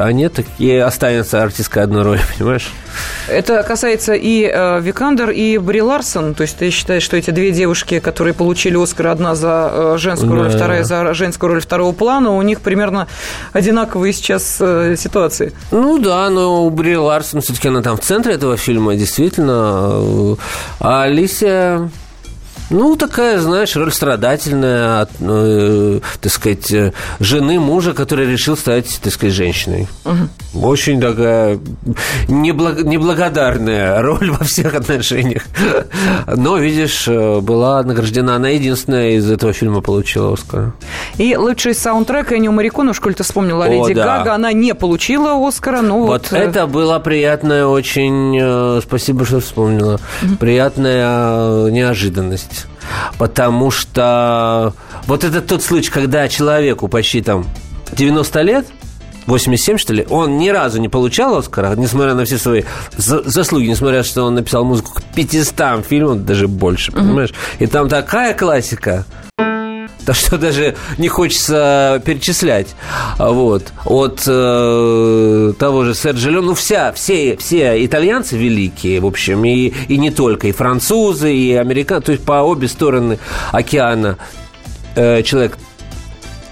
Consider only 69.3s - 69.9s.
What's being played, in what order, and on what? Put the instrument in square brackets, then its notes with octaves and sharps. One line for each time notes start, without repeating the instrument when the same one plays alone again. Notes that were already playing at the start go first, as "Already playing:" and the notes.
[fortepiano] A3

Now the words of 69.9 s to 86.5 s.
что даже не хочется перечислять. Вот. От э, того же Серджи Леон, ну, вся, все, все итальянцы великие, в общем, и, и не только, и французы, и американцы, то есть по обе стороны океана э, человек